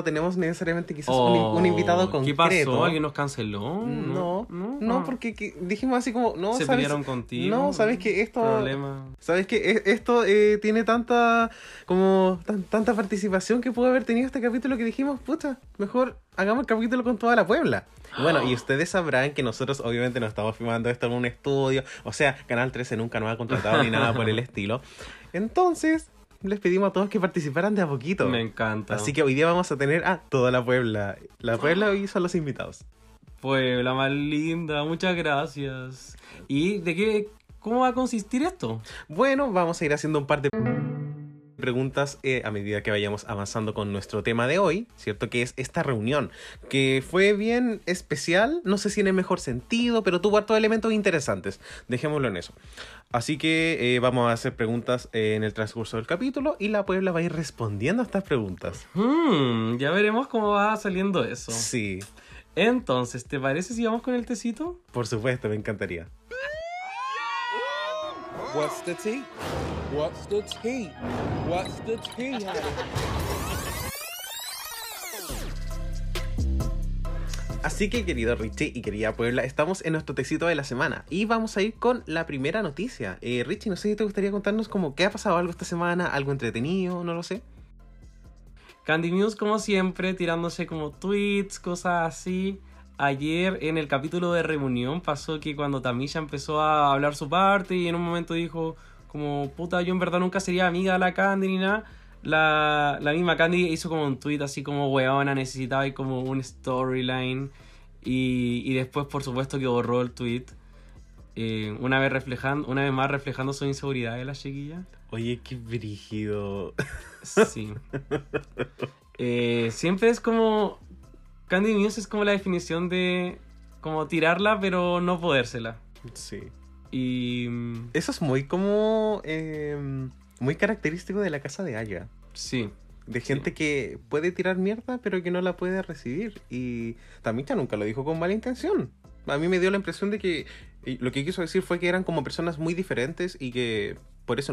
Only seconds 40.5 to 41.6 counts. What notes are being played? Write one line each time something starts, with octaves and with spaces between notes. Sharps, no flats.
A3
B2
B3
D3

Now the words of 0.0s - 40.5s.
tenemos necesariamente quizás un, Oh, un invitado concreto. ¿Qué pasó? ¿Alguien nos canceló? No, no, Ah. porque que- dijimos así como, no, ¿Se ¿sabes? pelearon contigo? No, sabes que esto, Problema. sabes que esto eh, tiene tanta, como, tan- tanta participación que pudo haber tenido este capítulo que dijimos, pucha, mejor hagamos el capítulo con toda la Puebla. Bueno, y ustedes sabrán que nosotros obviamente no estamos filmando esto en un estudio, o sea, Canal 13 nunca nos ha contratado ni nada por el estilo. Entonces, les pedimos a todos que participaran de a poquito. Me encanta. Así que hoy día vamos a tener a toda la Puebla. La Puebla hoy son los invitados. Puebla más linda, muchas gracias. ¿Y de qué? ¿Cómo va a consistir esto? Bueno, vamos a ir haciendo un par de